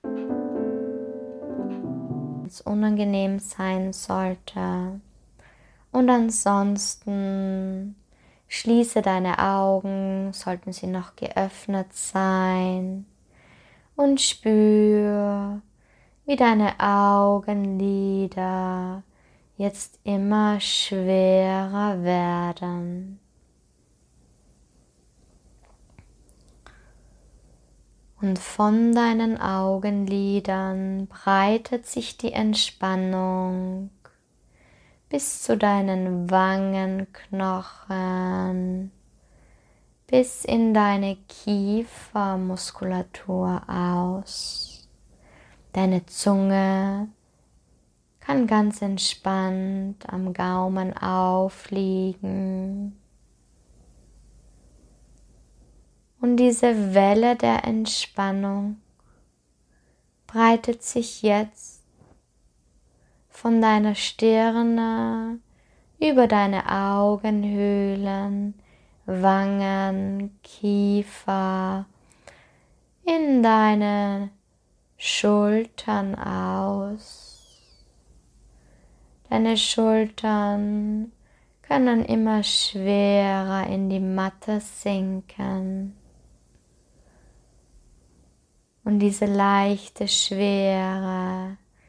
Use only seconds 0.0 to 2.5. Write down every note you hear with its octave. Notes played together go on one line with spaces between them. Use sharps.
A3 C4
B3 D4
A3 C4
D4
C4
G3 B3
C3 E3
B2 D3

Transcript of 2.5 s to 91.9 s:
es unangenehm sein sollte. Und ansonsten schließe deine Augen, sollten sie noch geöffnet sein und spür, wie deine Augenlider jetzt immer schwerer werden. Und von deinen Augenlidern breitet sich die Entspannung bis zu deinen Wangenknochen, bis in deine Kiefermuskulatur aus. Deine Zunge kann ganz entspannt am Gaumen aufliegen. Und diese Welle der Entspannung breitet sich jetzt von deiner Stirne über deine Augenhöhlen Wangen, Kiefer, in deine Schultern aus. Deine Schultern können immer schwerer in die Matte sinken. Und diese leichte Schwere